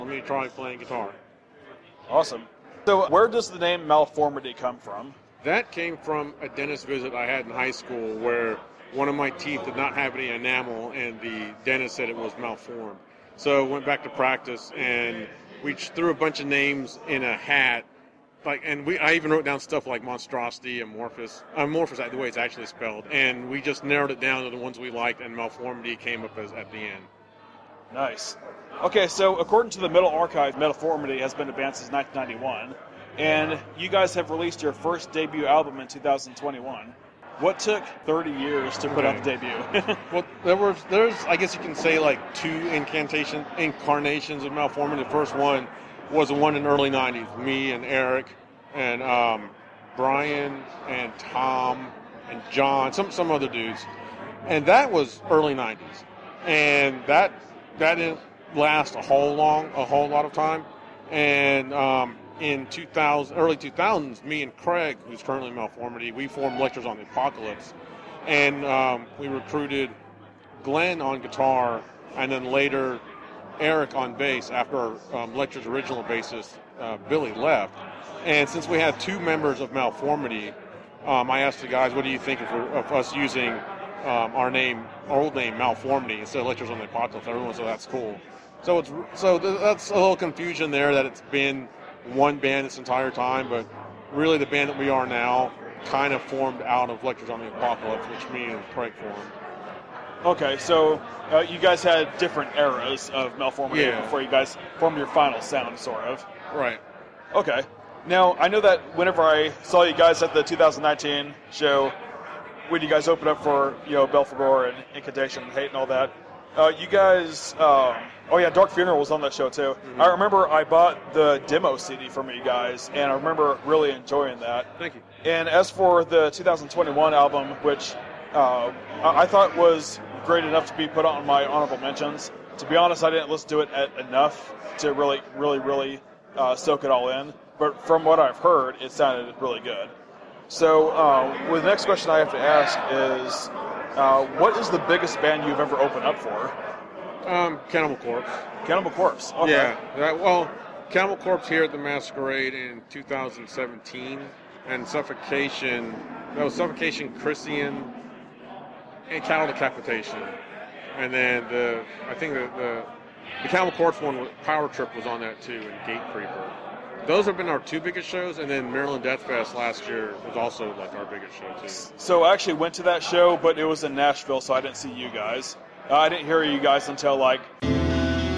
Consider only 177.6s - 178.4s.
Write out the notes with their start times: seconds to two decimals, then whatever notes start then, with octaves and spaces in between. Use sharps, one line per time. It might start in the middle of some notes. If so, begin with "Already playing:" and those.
177.62 E2 B2 D3 A3 C4 E4
177.90 E3
178.18 F#3